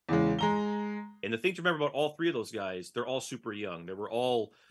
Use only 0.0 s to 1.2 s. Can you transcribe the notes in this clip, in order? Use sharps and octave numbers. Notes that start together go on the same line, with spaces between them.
E2 C#3 G#3
G#3 A#5 G7